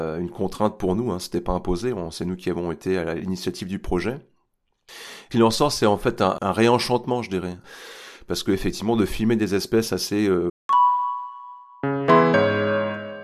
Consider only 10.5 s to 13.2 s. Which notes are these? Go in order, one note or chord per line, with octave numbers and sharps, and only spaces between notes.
B5 C#6
C#3
E3 B3 E4 G#4 C6
G#2 C#5 G6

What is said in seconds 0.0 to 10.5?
une contrainte pour nous, hein, c'était pas imposé. C'est nous qui avons été à l'initiative du projet. Qu'il en sort, c'est en fait un, un, réenchantement, je dirais, parce que effectivement, de filmer des espèces assez